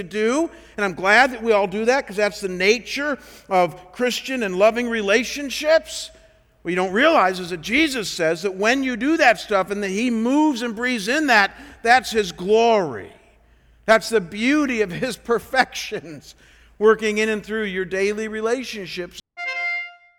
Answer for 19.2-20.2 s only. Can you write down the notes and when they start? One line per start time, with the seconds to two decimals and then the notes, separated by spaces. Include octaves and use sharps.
19.38 F5
19.46 C5
19.55 F5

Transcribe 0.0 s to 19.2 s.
do. And I'm glad that we all do that because that's the nature of Christian and loving relationships. What you don't realize is that Jesus says that when you do that stuff and that He moves and breathes in that, that's His glory. That's the beauty of His perfections working in and through your daily relationships.